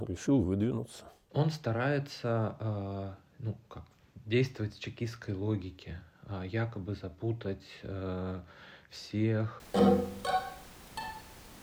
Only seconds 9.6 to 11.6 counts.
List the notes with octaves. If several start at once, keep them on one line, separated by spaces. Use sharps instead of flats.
C2 F2 D#3 F3 B3
C#5 F#5 G5
A5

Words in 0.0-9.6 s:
решил выдвинуться. Он старается, э, ну, как, действовать в чекистской логике, якобы запутать всех,